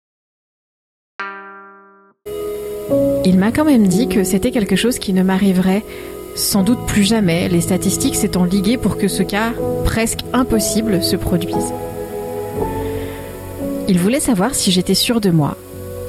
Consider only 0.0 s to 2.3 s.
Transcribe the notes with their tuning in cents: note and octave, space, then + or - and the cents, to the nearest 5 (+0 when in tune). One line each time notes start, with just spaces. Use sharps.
G3 +0 D#4 +10 G4 +0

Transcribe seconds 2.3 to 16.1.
Il m'a quand même dit que c'était quelque chose qui ne m'arriverait sans doute plus jamais, les statistiques s'étant liguées pour que ce cas presque impossible se produise. Il voulait savoir si j'étais sûre de moi.